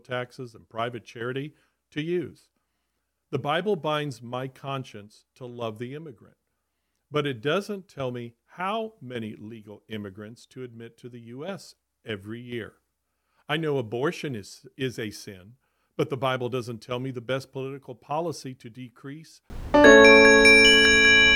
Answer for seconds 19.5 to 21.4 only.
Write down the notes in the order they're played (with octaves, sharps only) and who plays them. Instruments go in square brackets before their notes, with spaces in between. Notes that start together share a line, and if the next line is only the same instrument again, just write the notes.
[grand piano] D4
[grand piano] A3 C#4 [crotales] G#6
[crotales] D7
G#6
D7
F#7
G#6
G#6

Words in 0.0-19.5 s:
taxes and private charity, to use. The Bible binds my conscience to love the immigrant, but it doesn't tell me how many legal immigrants to admit to the U.S. every year. I know abortion is, is a sin, but the Bible doesn't tell me the best political policy to decrease